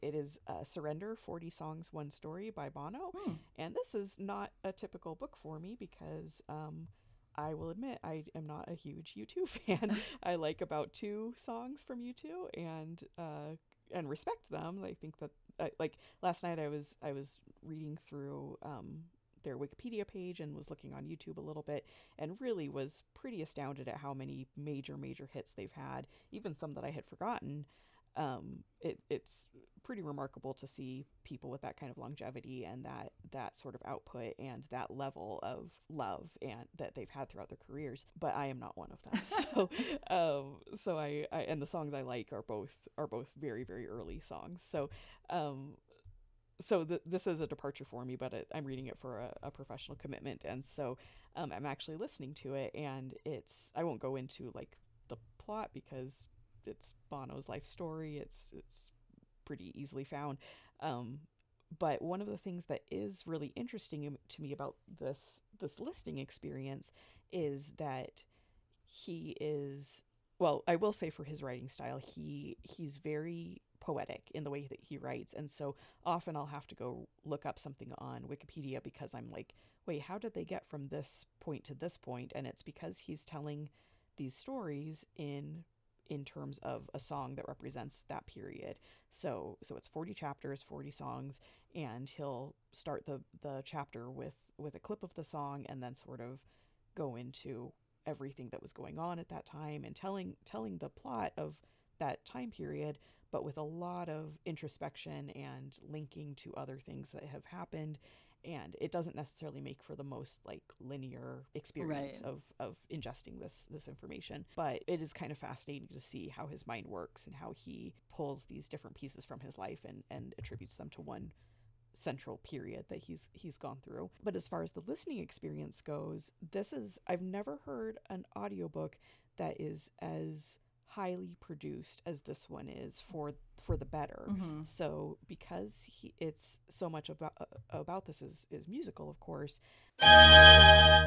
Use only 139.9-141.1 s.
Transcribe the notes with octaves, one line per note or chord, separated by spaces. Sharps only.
D#2 D#5 G#5 G6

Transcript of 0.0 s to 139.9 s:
It is uh, "Surrender: Forty Songs, One Story" by Bono, and this is not a typical book for me because um, I will admit I am not a huge U2 fan. I like about two songs from U2, and uh, and respect them. I think that I, like last night I was I was reading through um, their Wikipedia page and was looking on YouTube a little bit and really was pretty astounded at how many major major hits they've had, even some that I had forgotten. Um, it, it's pretty remarkable to see people with that kind of longevity and that that sort of output and that level of love and that they've had throughout their careers. But I am not one of them. So, um, so I, I and the songs I like are both are both very very early songs. So, um, so th- this is a departure for me, but it, I'm reading it for a, a professional commitment, and so um, I'm actually listening to it, and it's I won't go into like the plot because it's Bono's life story. It's it's pretty easily found, Um, but one of the things that is really interesting to me about this this listening experience is that he is well i will say for his writing style he he's very poetic in the way that he writes and so often i'll have to go look up something on wikipedia because i'm like wait how did they get from this point to this point? and it's because he's telling these stories in in terms of a song that represents that period. So so it's 40 chapters, 40 songs and he'll start the the chapter with with a clip of the song and then sort of go into everything that was going on at that time and telling telling the plot of that time period but with a lot of introspection and linking to other things that have happened. And it doesn't necessarily make for the most like linear experience right. of of ingesting this this information. But it is kind of fascinating to see how his mind works and how he pulls these different pieces from his life and and attributes them to one central period that he's he's gone through. But as far as the listening experience goes this is I've never heard an audiobook that is as highly produced as this one is for for the better. Mm-hmm. So because he, it's so much about uh, about this is is musical, of course,